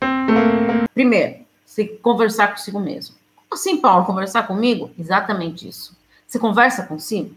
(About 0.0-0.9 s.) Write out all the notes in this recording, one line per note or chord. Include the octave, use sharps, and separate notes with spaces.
C4
A3
A#3
A#3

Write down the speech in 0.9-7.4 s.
Primeiro, você conversar consigo mesmo. Assim, Paulo, conversar comigo? Exatamente isso. Você conversa consigo?